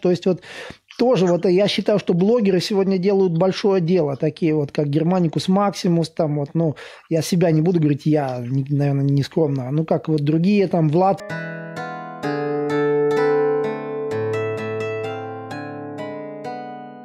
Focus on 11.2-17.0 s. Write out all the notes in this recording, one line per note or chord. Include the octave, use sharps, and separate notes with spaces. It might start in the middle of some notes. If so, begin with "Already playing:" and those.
Already playing: G#3 D5
E3 B4
B3 F4
D3 G#4
D3 A4
A4
C4 B4
A3
A2
E5
A2 E5
E5
C4 F5
D3 G#5
G#3 B5
B3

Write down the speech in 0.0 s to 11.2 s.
То есть вот тоже вот я считаю, что блогеры сегодня делают большое дело, такие вот как Германикус Максимус, там вот, ну, я себя не буду говорить, я, наверное, не скромно, ну, как вот другие, там, Влад